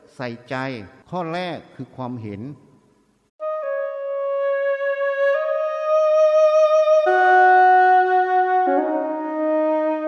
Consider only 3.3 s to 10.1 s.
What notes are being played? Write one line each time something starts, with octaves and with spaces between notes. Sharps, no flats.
D#5
C#5
D#5
F#4
C#4
D#4